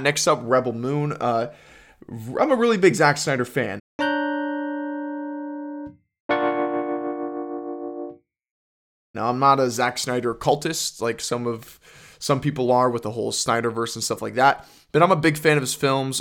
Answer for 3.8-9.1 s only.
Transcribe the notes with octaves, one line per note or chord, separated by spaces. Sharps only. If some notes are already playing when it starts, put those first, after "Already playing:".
D4 C#5 A#5 F#6 G6
D4 F4 A#4 D5 F#5 C#6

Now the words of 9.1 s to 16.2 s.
Now, I'm not a Zack Snyder cultist like some of some people are with the whole Snyderverse and stuff like that. But I'm a big fan of his films.